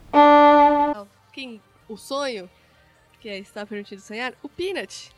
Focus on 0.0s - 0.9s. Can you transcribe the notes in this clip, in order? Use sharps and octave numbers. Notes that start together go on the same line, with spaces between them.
D4